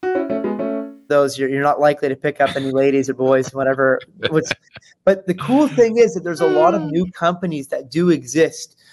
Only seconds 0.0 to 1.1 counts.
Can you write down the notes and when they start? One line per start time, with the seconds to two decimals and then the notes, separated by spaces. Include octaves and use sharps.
0.03 F#4
0.15 C#4 E4
0.30 A3 C#4
0.44 G#3 B3
0.59 A3 C#4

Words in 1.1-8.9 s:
those, you're, you're not likely to pick up any ladies or boys, whatever. Which, but the cool thing is that there's a lot of new companies that do exist.